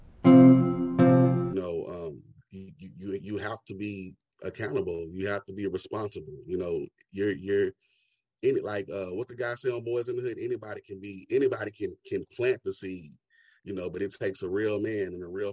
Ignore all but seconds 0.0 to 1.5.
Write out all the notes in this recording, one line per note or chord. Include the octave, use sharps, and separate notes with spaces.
C3 F3 C4
C3 F3 C4